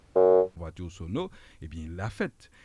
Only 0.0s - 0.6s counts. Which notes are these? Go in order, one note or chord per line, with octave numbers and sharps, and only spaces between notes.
F#2